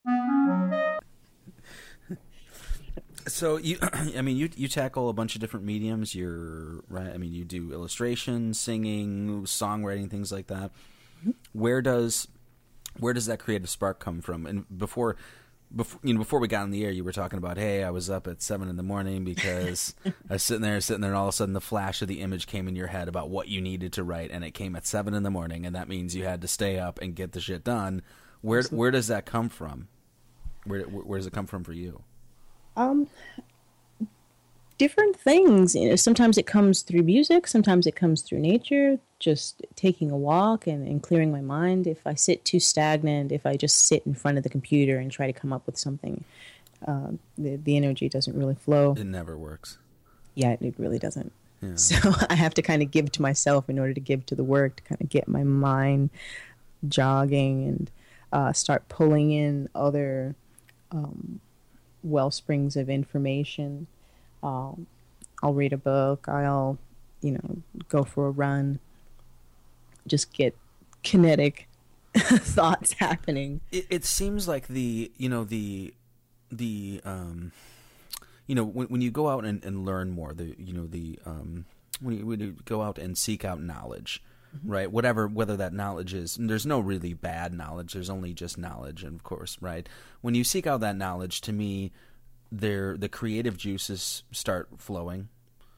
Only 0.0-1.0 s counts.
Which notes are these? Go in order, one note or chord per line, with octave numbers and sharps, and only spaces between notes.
B3
C#4
F#3
D#5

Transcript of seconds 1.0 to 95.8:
so you, I mean, you you tackle a bunch of different mediums. You're right. I mean, you do illustration, singing, songwriting, things like that. Mm-hmm. Where does where does that creative spark come from? And before before you know before we got on the air, you were talking about, hey, I was up at seven in the morning because I was sitting there, sitting there, and all of a sudden the flash of the image came in your head about what you needed to write, and it came at seven in the morning, and that means you had to stay up and get the shit done. Where Absolutely. where does that come from? Where where does it come from for you? Um, different things. You know, sometimes it comes through music, sometimes it comes through nature, just taking a walk and, and clearing my mind. If I sit too stagnant, if I just sit in front of the computer and try to come up with something, uh, the, the energy doesn't really flow. It never works. Yeah, it really doesn't. Yeah. So I have to kind of give to myself in order to give to the work to kind of get my mind jogging and uh, start pulling in other um, well springs of information um, I'll read a book. I'll, you know, go for a run. Just get kinetic thoughts happening. It, it, seems like the, you know, the, the, um, you know, when when you go out and, and learn more, the, you know, the, um, when you, when you go out and seek out knowledge, mm-hmm. right? Whatever, whether that knowledge is, there's no really bad knowledge. There's only just knowledge, and of course, right? When you seek out that knowledge, to me, their the creative juices start flowing